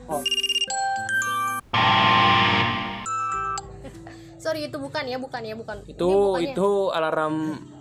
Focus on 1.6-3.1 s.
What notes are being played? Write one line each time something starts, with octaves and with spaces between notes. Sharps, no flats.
G2 A#2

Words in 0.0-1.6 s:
Oh.